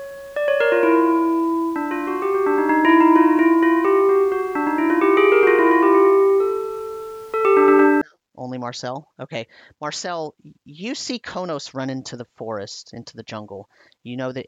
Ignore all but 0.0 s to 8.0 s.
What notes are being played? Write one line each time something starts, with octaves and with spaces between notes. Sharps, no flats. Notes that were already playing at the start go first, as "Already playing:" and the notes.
Already playing: C#5
D5
C#5
A#4
F4
E4
D4
F4
F#4
G4
F#4
D4
D#4
D#4
E4
D#4
F4
E4
F4
G4
F#4
F#4
D4
D#4
E4
F4
G4
G#4
A#4
F#4
F4
E4
F4
G4
G4
A4
A4
G4
D4
D4
D4